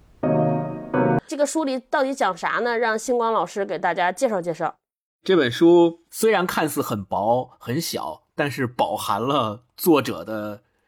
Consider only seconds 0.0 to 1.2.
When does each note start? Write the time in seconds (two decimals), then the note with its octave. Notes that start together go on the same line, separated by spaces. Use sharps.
0.23 C3 D#3 F#3 A#3 C#5 D#5
0.94 C3 D#3 F#3 A#3 B4 C#5